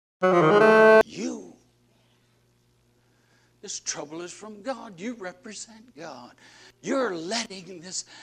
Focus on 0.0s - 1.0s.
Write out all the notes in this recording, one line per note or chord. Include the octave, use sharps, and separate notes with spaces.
F#3
F3
D#3
G#3
A3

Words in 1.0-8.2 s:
You. This trouble is from God. You represent God. You're letting this